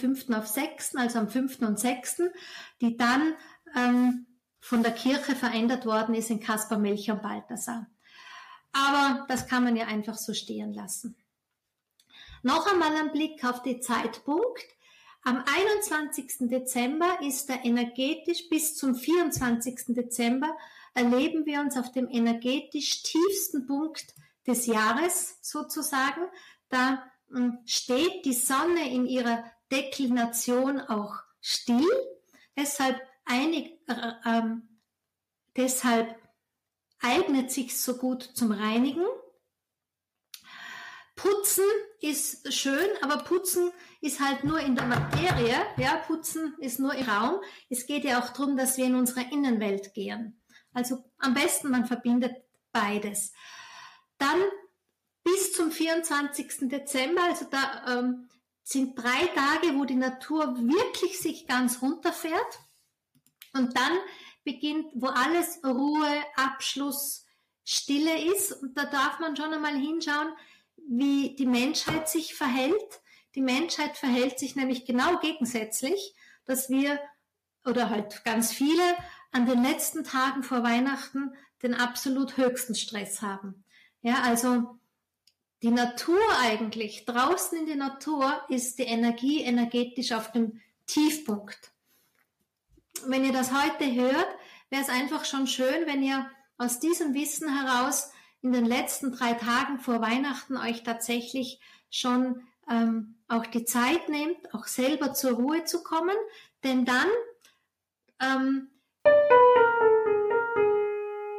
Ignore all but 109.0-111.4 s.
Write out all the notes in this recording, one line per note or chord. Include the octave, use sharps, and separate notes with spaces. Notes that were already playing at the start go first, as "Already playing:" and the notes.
D5
B4
A#4
A4
G#4
A#4
G#4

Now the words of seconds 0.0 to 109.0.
fünften auf sechsten, also am fünften und sechsten, die dann ähm, von der Kirche verändert worden ist in Kaspar, Melchior und Balthasar. Aber das kann man ja einfach so stehen lassen. Noch einmal ein Blick auf den Zeitpunkt. Am 21. Dezember ist er energetisch bis zum 24. Dezember erleben wir uns auf dem energetisch tiefsten Punkt des Jahres sozusagen. Da hm, steht die Sonne in ihrer Deklination auch still. Deshalb einig, ähm, deshalb eignet sich so gut zum Reinigen. Putzen ist schön, aber Putzen ist halt nur in der Materie. Ja, Putzen ist nur im Raum. Es geht ja auch darum, dass wir in unsere Innenwelt gehen. Also am besten man verbindet beides. Dann bis zum 24. Dezember, also da ähm, sind drei Tage, wo die Natur wirklich sich ganz runterfährt. Und dann beginnt, wo alles Ruhe, Abschluss, Stille ist. Und da darf man schon einmal hinschauen, wie die Menschheit sich verhält. Die Menschheit verhält sich nämlich genau gegensätzlich, dass wir oder halt ganz viele an den letzten Tagen vor Weihnachten den absolut höchsten Stress haben. Ja, also die Natur eigentlich, draußen in der Natur ist die Energie energetisch auf dem Tiefpunkt wenn ihr das heute hört, wäre es einfach schon schön, wenn ihr aus diesem Wissen heraus in den letzten drei Tagen vor Weihnachten euch tatsächlich schon ähm, auch die Zeit nehmt, auch selber zur Ruhe zu kommen. Denn dann, ähm,